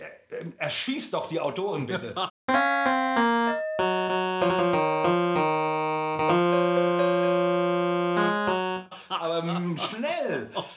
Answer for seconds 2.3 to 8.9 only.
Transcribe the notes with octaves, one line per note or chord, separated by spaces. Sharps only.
C4
C#4 F5
C4
A#3
D#5
F#3
F#3
F3 C#5
F#3
F3
D#3
F3
D#3
D#3
F3 C5
C#5
C5
C#5
C#5
G#3
F#3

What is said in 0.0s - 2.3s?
erschießt doch die Autoren bitte.